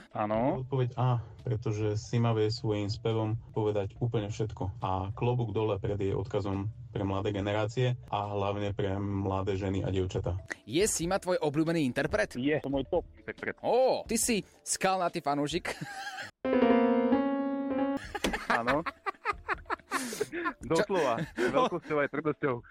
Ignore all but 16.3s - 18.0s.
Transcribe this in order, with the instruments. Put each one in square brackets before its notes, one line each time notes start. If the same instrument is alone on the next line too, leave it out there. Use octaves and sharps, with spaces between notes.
[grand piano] C4
B3
A#3
B3
C#4
C4
C#4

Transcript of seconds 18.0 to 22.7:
Áno. Doslova, veľkosťou aj tvrdosťou.